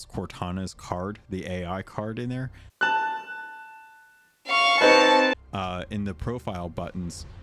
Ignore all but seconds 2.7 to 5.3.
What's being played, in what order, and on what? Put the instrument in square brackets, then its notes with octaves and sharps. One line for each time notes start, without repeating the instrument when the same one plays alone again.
[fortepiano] A5 F#6
[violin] F5 C#6
[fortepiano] C4 D#4 B4 [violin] A5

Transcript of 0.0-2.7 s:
Cortana's card, the AI card in there.